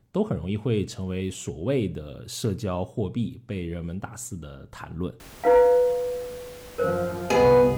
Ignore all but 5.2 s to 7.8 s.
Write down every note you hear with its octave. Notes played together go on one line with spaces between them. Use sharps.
E4 B4 F5
F#2 F3 A#4 C5
G1 C2 B3 G#4 D#5 D#6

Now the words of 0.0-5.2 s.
都很容易会成为所谓的社交货币，被人们大肆的谈论。